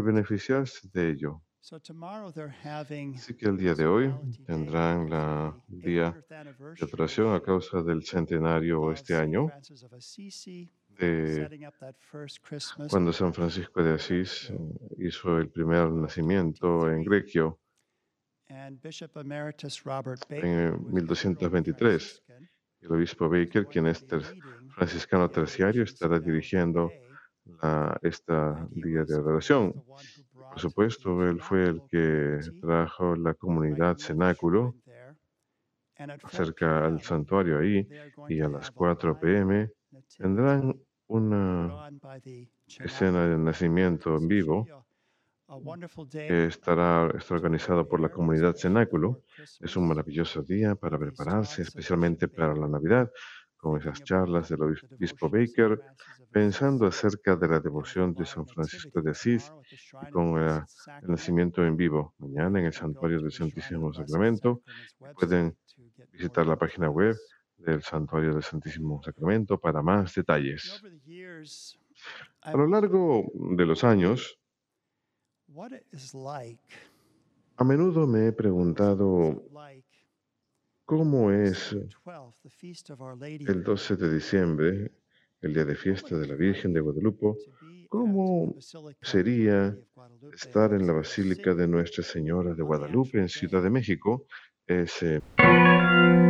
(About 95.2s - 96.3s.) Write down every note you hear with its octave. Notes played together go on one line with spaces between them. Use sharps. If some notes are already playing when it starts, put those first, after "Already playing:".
F3 B3 C#5
B4
C#5
F5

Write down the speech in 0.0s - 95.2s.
beneficiarse de ello. Así que el día de hoy tendrán la día de adoración a causa del centenario este año de cuando San Francisco de Asís eh, hizo el primer nacimiento en Grecio en 1223. El obispo Baker, quien es franciscano terciario, estará dirigiendo esta día de adoración. Por supuesto, él fue el que trajo la comunidad cenáculo cerca al santuario ahí y a las 4 pm tendrán una escena de nacimiento en vivo que estará, está organizado por la comunidad cenáculo. Es un maravilloso día para prepararse, especialmente para la Navidad, con esas charlas del obispo Baker, pensando acerca de la devoción de San Francisco de Asís y con eh, el nacimiento en vivo. Mañana en el Santuario del Santísimo Sacramento pueden visitar la página web del Santuario del Santísimo Sacramento para más detalles. A lo largo de los años, a menudo me he preguntado cómo es el 12 de diciembre, el día de fiesta de la Virgen de Guadalupe, cómo sería estar en la Basílica de Nuestra Señora de Guadalupe en Ciudad de México ese